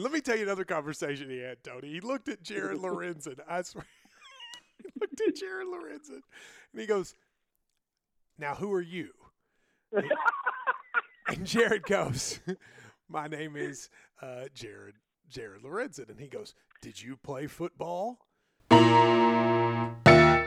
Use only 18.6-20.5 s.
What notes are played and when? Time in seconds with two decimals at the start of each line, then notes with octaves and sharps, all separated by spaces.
18.71 A#2 E4 A#5 F#7
20.06 D#2 F4 E5 E6 A6 C#7